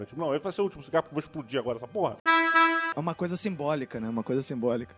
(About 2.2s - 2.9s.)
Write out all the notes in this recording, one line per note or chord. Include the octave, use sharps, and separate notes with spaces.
E4
E4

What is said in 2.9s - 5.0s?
É uma coisa simbólica, né? Uma coisa simbólica.